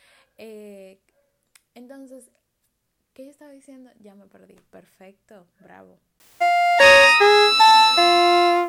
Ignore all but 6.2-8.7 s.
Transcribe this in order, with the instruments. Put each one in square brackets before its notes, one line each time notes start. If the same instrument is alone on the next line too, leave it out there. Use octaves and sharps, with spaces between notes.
[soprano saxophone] F5
[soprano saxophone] C#5 [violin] A#5 D#6
[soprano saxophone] G#4 [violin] E6
[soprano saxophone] A5
F4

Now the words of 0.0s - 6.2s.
Eh, entonces, ¿qué yo estaba diciendo? Ya me perdí. Perfecto, bravo,